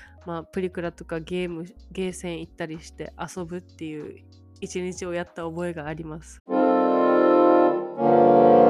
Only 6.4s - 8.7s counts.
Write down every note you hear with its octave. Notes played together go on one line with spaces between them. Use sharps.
D#3 G3 C4 F4 A4
G2 D3 F3 A#3 C#4